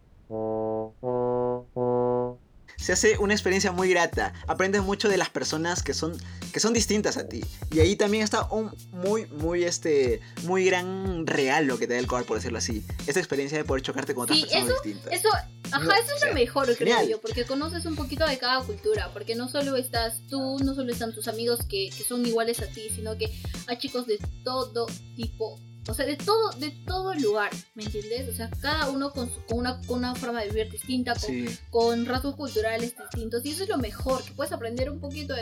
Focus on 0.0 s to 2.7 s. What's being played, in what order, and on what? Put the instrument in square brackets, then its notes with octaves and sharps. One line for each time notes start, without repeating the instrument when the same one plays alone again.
[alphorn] A2
B2
B2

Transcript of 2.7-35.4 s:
Se hace una experiencia muy grata. Aprendes mucho de las personas que son, que son distintas a ti. Y ahí también está un muy, muy, este, muy gran regalo que te da el cover, por decirlo así. Esa experiencia de poder chocarte con otras Sí, personas eso, distintas. eso, ajá, No, eso o es sea, lo mejor, creo genial. yo, porque conoces un poquito de cada cultura, porque no solo estás tú, no solo están tus amigos que, que son iguales a ti, sino que hay chicos de todo tipo, o sea, de todo, de todo lugar, ¿me entiendes? O sea, cada uno con, su- con una, con una forma de vivir distinta, con, Sí. con rasgos culturales distintos, y eso es lo mejor, que puedes aprender un poquito de